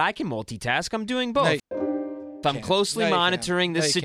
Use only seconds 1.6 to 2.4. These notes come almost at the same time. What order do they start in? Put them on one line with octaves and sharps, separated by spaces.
C5 D#4 D4 G4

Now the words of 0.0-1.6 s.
I can multitask. I'm doing both.